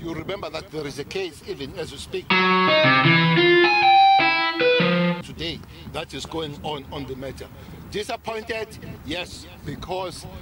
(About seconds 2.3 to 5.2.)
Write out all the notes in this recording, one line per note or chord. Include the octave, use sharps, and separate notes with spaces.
F#3
D#4
C3
E3
F4
G#5
G5
E4
B4
F3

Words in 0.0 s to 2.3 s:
You remember that there is a case, even as we speak